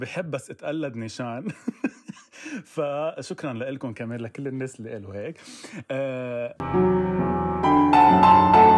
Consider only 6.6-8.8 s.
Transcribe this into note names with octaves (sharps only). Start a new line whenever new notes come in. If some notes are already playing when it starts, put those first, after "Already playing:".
Already playing: E2 C3
F#3
E2
D3 G5 B5
F#5 A5
F#2
A5 C6
A3 F#5 A5